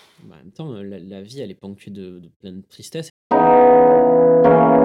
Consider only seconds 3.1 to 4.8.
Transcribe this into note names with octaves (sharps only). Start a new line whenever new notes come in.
C#3 E3 B3 D#4
C#3 E3
C#3 E3 A#3 C#4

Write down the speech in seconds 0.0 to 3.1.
Bah, en même temps, la, la vie, elle est ponctuée de, de plein de tristesse